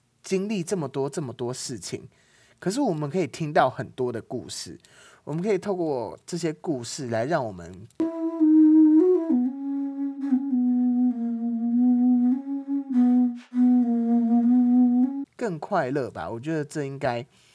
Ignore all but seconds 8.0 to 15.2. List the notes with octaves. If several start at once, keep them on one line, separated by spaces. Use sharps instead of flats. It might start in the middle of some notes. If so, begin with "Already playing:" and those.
Already playing: E4
D#4
F#4
E4
B3
C#4
C#4
B3
C#4
B3
A#3
B3
C#4
B3
B3
A#3
B3
C#4